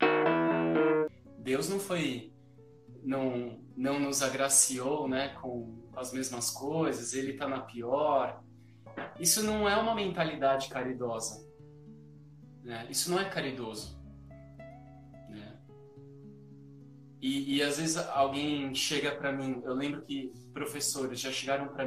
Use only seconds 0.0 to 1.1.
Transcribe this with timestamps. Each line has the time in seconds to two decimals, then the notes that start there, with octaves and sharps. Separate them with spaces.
0.02 D#3 F#4
0.26 E2 E4
0.51 E2
0.75 D#3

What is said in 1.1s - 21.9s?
Deus não foi não não nos agraciou, né, com as mesmas coisas, ele tá na pior. Isso não é uma mentalidade caridosa. Né? Isso não é caridoso. Né? E, e às vezes alguém chega para mim, eu lembro que professores já chegaram para